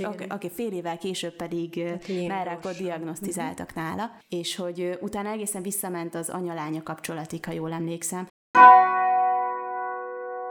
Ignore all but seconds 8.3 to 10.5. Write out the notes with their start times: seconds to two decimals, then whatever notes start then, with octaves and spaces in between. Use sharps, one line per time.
8.55 F#4 B4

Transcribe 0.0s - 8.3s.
Fél... Oké, okay, fél évvel később pedig merrákot diagnosztizáltak uh-huh. nála, és hogy utána egészen visszament az anya-lánya kapcsolatig, ha jól emlékszem.